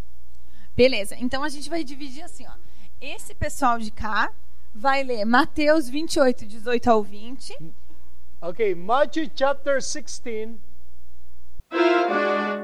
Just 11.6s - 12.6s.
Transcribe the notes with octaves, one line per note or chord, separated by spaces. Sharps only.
E4 F4 A#4 C5 E5 F5
G#3 D4 F#4 D5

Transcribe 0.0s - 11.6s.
Beleza, então a gente vai dividir assim, ó. esse pessoal de cá vai ler Mateus 28, 18 ao 20. Okay, Matthew chapter 16.